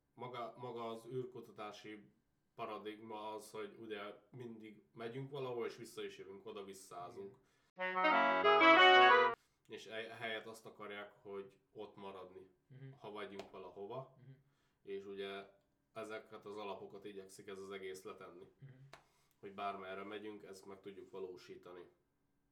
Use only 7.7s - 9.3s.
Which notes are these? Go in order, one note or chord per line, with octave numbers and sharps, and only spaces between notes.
F#3
F#3
D#4
A#3 C#4 E4
F#2
F#2 E4 G#4
F#2 C#4 E4
C#4 D#4 F#4
B2 C#5
A#3 G#4 B4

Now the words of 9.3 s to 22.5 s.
És e- helyett azt akarják, hogy ott maradni, Uh-huh. ha vagyunk valahova, Mhm. és ugye ezeket az alapokat igyekszik ez az egész letenni. Uh-huh. Hogy bármerre megyünk, ezt meg tudjuk valósítani.